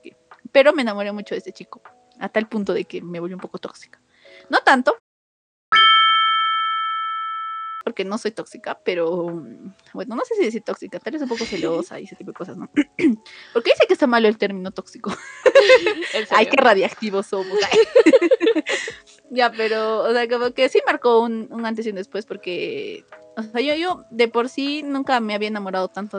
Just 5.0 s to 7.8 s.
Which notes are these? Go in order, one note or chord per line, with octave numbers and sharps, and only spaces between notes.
E6 G#6 A6 C#7 G7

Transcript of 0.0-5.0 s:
qué, pero me enamoré mucho de este chico, a tal punto de que me volvió un poco tóxica. No tanto,